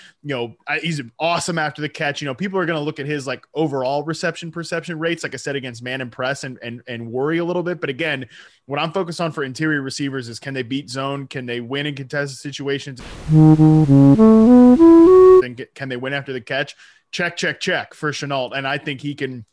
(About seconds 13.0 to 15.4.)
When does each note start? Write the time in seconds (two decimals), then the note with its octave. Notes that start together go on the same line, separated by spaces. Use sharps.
13.28 D#3
13.57 D#3
13.87 C#3
14.17 A3
14.47 B3
14.78 E4
15.07 F#4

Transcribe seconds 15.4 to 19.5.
And can they win after the catch? Check, check, check for Shenault. And I think he can